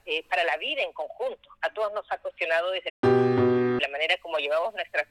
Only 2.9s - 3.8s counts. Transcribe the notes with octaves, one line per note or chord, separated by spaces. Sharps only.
B2 G4
B2